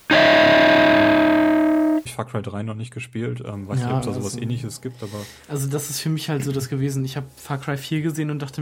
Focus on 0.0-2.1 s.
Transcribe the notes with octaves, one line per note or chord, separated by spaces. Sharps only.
D#4 C#5 D#5 E5